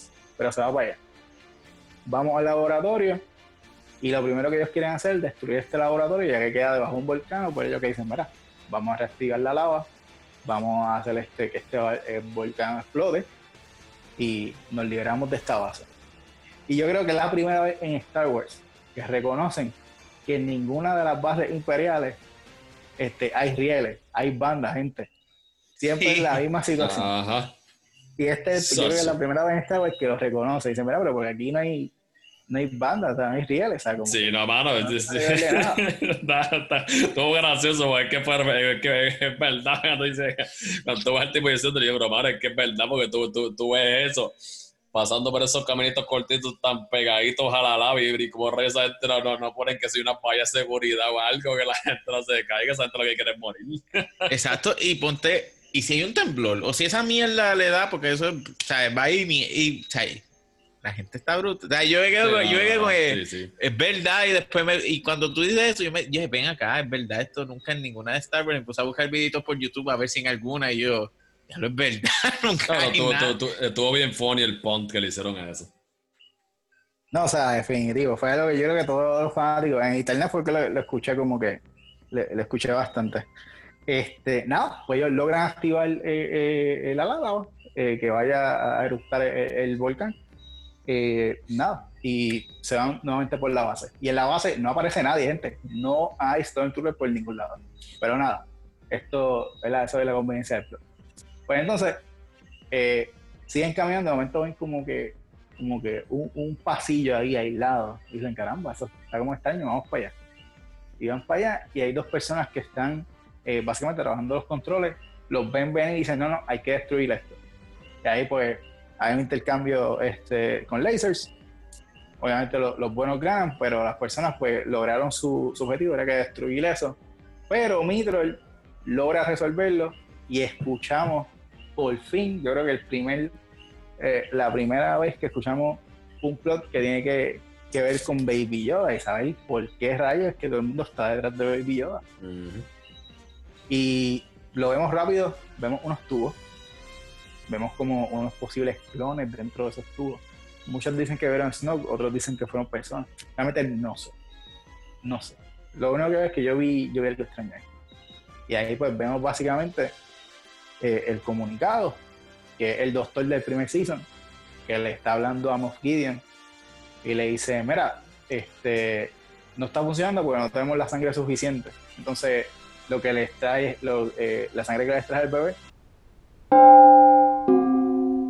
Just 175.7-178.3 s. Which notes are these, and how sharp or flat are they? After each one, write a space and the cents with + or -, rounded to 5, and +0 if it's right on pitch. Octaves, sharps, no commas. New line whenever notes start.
D4 +0 C5 -5 G5 +35
C4 +0 F#4 +0